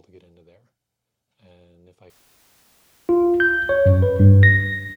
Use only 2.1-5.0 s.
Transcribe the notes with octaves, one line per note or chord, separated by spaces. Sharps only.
F4
G6
C#5
F#2
B4
G2
A#6